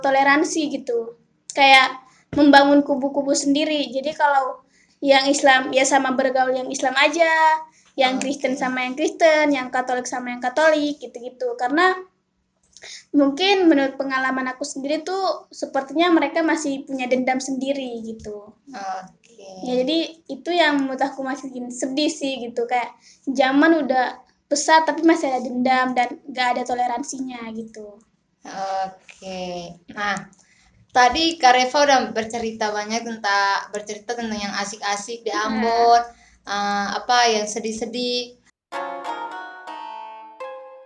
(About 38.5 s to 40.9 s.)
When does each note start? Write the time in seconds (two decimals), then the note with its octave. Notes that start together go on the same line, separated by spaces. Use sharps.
38.72 F3 F#3 C#4 F4
39.04 F3 G#3 D#4 A#4
39.31 F#4
39.67 A3 D#4
40.40 C5 G#5